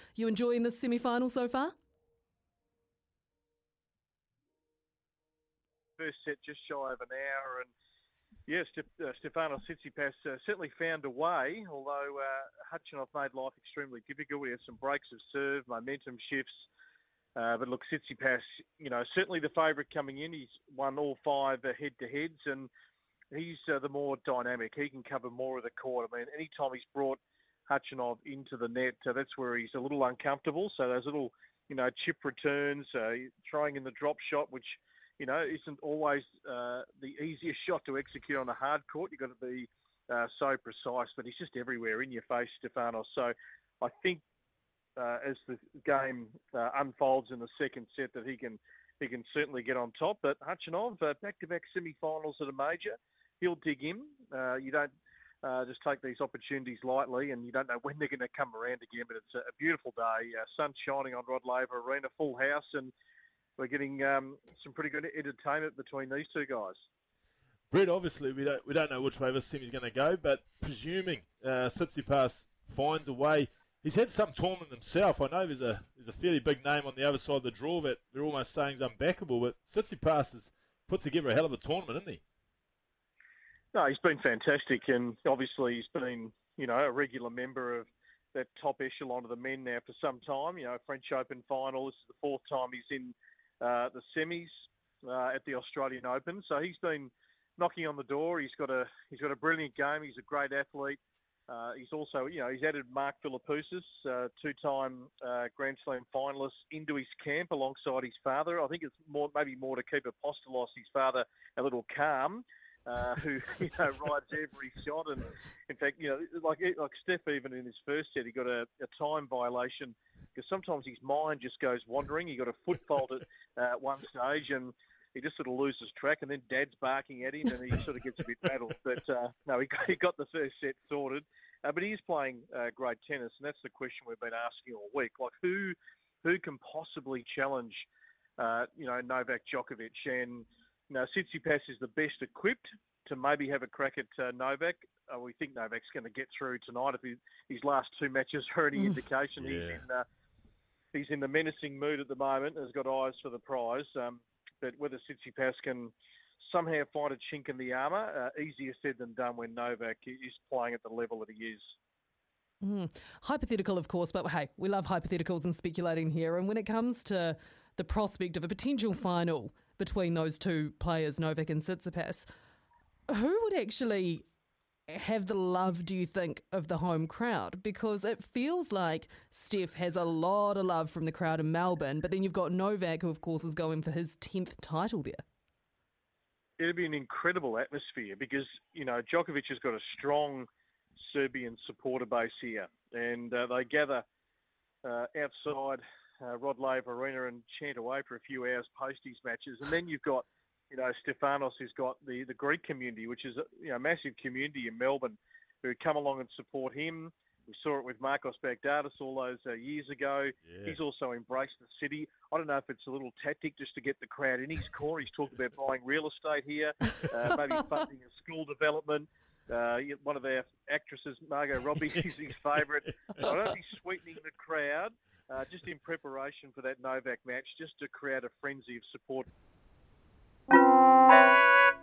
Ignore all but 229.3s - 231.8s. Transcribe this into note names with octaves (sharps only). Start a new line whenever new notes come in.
C4 C#4 F4 B4
B4 C#5 E5 B5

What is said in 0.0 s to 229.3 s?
You enjoying this semi final so far? First set just shy of an hour, and yes, yeah, uh, Stefano Tsitsipas uh, certainly found a way. Although uh, Khachanov made life extremely difficult, we had some breaks of serve, momentum shifts. Uh, but look, Tsitsipas, you know, certainly the favourite coming in. He's won all five uh, head-to-heads, and he's uh, the more dynamic. He can cover more of the court. I mean, anytime he's brought Khachanov into the net, that's where he's a little uncomfortable. So those little, you know, chip returns, throwing in the drop shot, which you know, isn't always uh, the easiest shot to execute on a hard court. You've got to be uh, so precise, but he's just everywhere in your face, Stefanos. So I think uh, as the game uh, unfolds in the second set, that he can he can certainly get on top. But Khachanov, uh, back-to-back semi-finals at a major, he'll dig in. Uh, you don't just take these opportunities lightly, and you don't know when they're going to come around again. But it's a, a beautiful day, sun shining on Rod Laver Arena, full house, and we're getting um, some pretty good entertainment between these two guys. Brett, obviously we don't we don't know which way this semi's going to go, but presuming uh, Tsitsipas finds a way, he's had some tournament himself. I know there's a there's a fairly big name on the other side of the draw that they're almost saying is unbackable, but Tsitsipas has put together a hell of a tournament, hasn't he? No, he's been fantastic, and obviously he's been you know a regular member of that top echelon of the men now for some time. You know, French Open final. This is the fourth time he's in uh, the semis uh, at the Australian Open. So he's been knocking on the door. He's got a he's got a brilliant game. He's a great athlete. Uh, he's also, you know, he's added Mark Philippoussis, uh, two-time uh, Grand Slam finalist, into his camp alongside his father. I think it's more, maybe more to keep Apostolos, his father, a little calm. Uh, who you know rides every shot, and in fact, you know, like like Steph, even in his first set, he got a, a time violation because sometimes his mind just goes wandering. He got a foot fault at uh, one stage, and he just sort of loses track, and then Dad's barking at him, and he sort of gets a bit rattled. But uh, no, he got, he got the first set sorted. Uh, but he is playing uh, great tennis, and that's the question we've been asking all week. Like who who can possibly challenge, uh, you know, Novak Djokovic? And you know, Tsitsipas is the best equipped to maybe have a crack at uh, Novak. Uh, we think Novak's going to get through tonight. If he, his last two matches are any indication, Yeah. he's in uh, he's in the menacing mood at the moment. And has got eyes for the prize. Um, but whether Tsitsipas can somehow find a chink in the armour, uh, easier said than done when Novak is playing at the level that he is. Hypothetical, of course, but hey, we love hypotheticals and speculating here. And when it comes to the prospect of a potential final between those two players, Novak and Tsitsipas, who would actually have the love, do you think, of the home crowd? Because it feels like Steph has a lot of love from the crowd in Melbourne, but then you've got Novak, who, of course, is going for his 10th title there. It'd be an incredible atmosphere because you know Djokovic has got a strong Serbian supporter base here, and uh, they gather uh, outside uh, Rod Laver Arena and chant away for a few hours post his matches, and then you've got you know Stefanos who's got the the Greek community, which is a you know massive community in Melbourne, who come along and support him. We saw it with Marcos Baghdatis all those uh, years ago. Yeah. He's also embraced the city. I don't know if it's a little tactic just to get the crowd in his corner. He's talked about buying real estate here, uh, maybe funding a school development. Uh, one of our actresses, Margot Robbie, is his favourite. I don't he's sweetening the crowd uh, just in preparation for that Novak match, just to create a frenzy of support